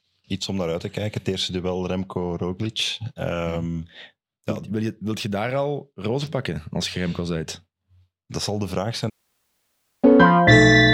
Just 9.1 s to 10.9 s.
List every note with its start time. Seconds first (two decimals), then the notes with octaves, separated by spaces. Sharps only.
10.04 B3 C#4 A4
10.19 F3 B5 C6 G6
10.47 B1 A3 A6 B6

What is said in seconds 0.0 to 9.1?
iets om naar uit te kijken. Het eerste duel Remco-Roglic. Ehm, ja, Wil je, wilt je daar al rozen pakken als je Remco uit? dat zal de vraag zijn.